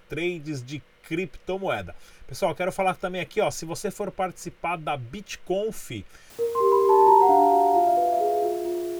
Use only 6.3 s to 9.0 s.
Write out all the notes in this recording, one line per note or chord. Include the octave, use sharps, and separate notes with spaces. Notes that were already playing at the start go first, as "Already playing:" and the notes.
A#4
C6
G4
B5
G4
A5
A5
F#4 A#5
F#5
D4 F5
F#4 F5
F4 F5
E5
B4
E5
G#4
F4
F4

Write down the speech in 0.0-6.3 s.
trades de criptomoeda. Pessoal, quero falar também aqui, ó, se você for participar da BitConf